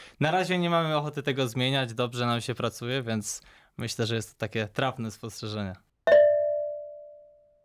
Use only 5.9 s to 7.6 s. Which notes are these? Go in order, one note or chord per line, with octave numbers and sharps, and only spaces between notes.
D5 E5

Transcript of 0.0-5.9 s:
na razie nie mamy ochoty tego zmieniać, dobrze nam się pracuje, więc myślę, że jest to takie trafne spostrzeżenie.